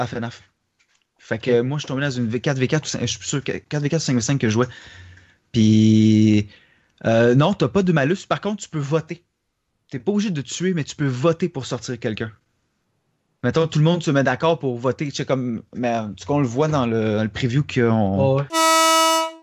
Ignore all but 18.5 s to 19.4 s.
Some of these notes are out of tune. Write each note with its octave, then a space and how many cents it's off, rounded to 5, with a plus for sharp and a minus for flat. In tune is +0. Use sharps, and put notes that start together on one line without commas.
E4 -30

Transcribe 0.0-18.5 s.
Ah, FNAF. Fait que moi, je suis tombé dans une 4v4 ou 5, je suis sûr que 4v4 ou 5v5 que je jouais. Puis. euh, non, t'as pas de malus. Par contre, tu peux voter. T'es pas obligé de tuer, mais tu peux voter pour sortir quelqu'un. Mettons, tout le monde se met d'accord pour voter. Tu sais, comme. Mais, tu qu'on le voit dans le, dans le preview Ah ouais.